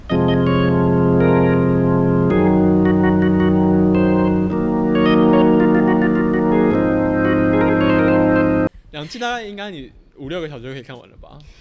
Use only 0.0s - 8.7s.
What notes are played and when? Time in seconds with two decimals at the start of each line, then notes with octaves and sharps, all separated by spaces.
0.10 F2 C3 F3 G#3 D#5
0.28 D#5
0.47 C#5
1.20 A#4
2.30 F#2 D#3 F#3 G#4
2.85 F#4
3.04 F#4
3.22 F#4
3.40 F#4
3.95 C5
4.50 D#3 F#3 A#3
4.95 C#5
5.06 D#5
5.33 C#5
5.60 F4
5.75 F4
5.88 F#4
6.02 F4
6.15 F4
6.34 F#4
6.52 G#4
6.71 G#2 F3 C4 D#4
7.25 F#4
7.53 G#4
7.61 A#4
7.68 G#4
7.81 C#5
7.90 C5
7.99 A#4
8.08 C5
8.36 C5